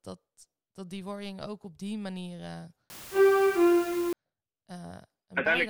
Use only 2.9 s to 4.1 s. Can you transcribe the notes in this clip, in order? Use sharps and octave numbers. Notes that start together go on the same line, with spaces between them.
G4
F4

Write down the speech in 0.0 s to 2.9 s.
dat, dat die worrying ook op die manier.